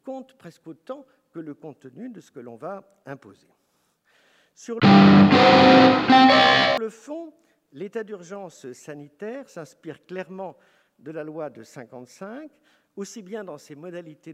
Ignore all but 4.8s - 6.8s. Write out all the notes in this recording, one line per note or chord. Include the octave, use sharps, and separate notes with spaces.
D3 E3 G3
C4 D#4 F#4 G4 B4 C5
C4 G5
C#5 D#5